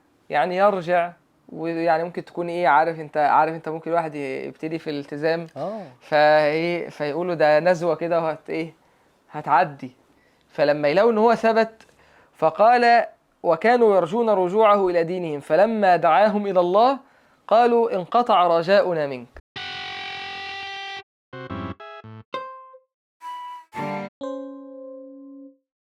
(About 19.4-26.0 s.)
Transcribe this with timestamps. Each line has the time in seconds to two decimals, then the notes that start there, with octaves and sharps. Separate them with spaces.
19.57 G4 F#5
21.33 C3 F#4 C5
21.50 F2 G#2 G3 C4 C#4 E4
21.80 G#4 E5
22.04 A2
22.34 C5
23.22 B5
23.74 D3 G3 A#3 A5
24.21 C#4 C5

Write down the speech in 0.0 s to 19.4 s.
يعني يرجع ويعني ممكن تكون إيه عارف أنت عارف أنت ممكن الواحد يبتدي في الالتزام. آه. فإيه فيقولوا ده نزوة كده وهت إيه هتعدي. فلما يلاقوا إن هو ثبت فقال وكانوا يرجون رجوعه إلى دينهم. فلما دعاهم إلى الله قالوا انقطع رجاؤنا منك.